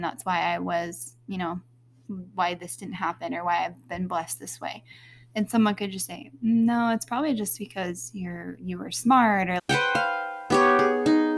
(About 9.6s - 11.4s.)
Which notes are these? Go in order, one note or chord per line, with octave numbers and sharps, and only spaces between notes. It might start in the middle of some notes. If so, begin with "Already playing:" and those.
B4 C5 F#5 G5
F5
B3 G4 C#5
G#4
D#4